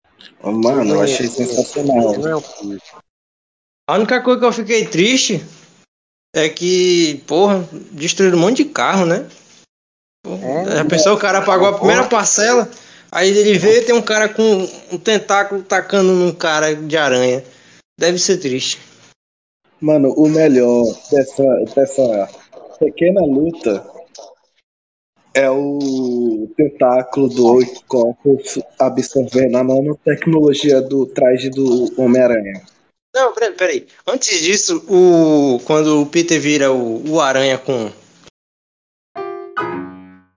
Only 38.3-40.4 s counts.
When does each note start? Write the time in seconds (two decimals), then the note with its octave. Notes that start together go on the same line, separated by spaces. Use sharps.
39.16 F4 G4
39.57 A#2 E3 G#4 B5 D#6 F#6
39.72 F#2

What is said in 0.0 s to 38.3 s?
Oh, mano, eu achei sensacional. A única coisa que eu fiquei triste é que, porra, destruíram um monte de carro, né? É, a pessoa, o cara pagou a primeira parcela, aí ele vê tem um cara com um tentáculo tacando num cara de aranha. Deve ser triste. Mano, o melhor dessa, dessa pequena luta é o tentáculo do oito corpos absorvendo a nanotecnologia do traje do Homem-Aranha. Não, peraí, peraí. Antes disso, o, quando o Peter vira o, o aranha com.